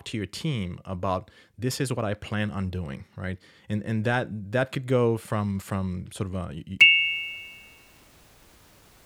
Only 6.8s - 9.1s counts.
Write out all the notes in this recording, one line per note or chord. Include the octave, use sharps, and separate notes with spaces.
C#7 E7 F7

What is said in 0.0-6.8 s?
to your team about this is what I plan on doing, right? And and that that could go from from sort of uh,